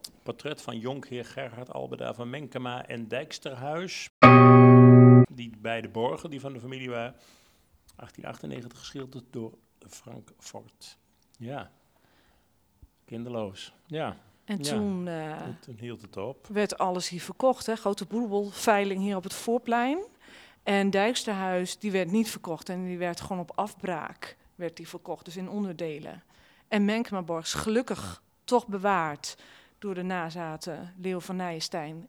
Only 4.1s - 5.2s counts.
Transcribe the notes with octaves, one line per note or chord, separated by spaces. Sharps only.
B2 G4 C#5 D#5